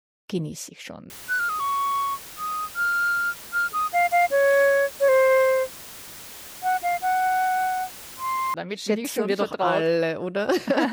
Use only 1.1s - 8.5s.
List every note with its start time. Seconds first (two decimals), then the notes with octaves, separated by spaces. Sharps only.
1.29 F#6
1.39 F6
1.49 D#6
1.60 C#6
2.38 D#6
2.76 F6
3.53 F6
3.73 D#6
3.93 F5
4.12 F5
4.31 C#5
5.00 C#5
5.08 C5
6.63 F#5
6.83 F5
7.02 F#5
8.18 C6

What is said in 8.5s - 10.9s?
Damit bin ich Schätzen schon wir doch vertraut. alle, oder?